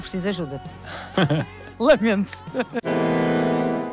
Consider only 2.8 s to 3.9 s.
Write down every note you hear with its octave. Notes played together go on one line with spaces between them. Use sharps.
A2 C3 E3 G#3 A#3 B3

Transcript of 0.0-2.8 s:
preciso de ajuda. Lamento.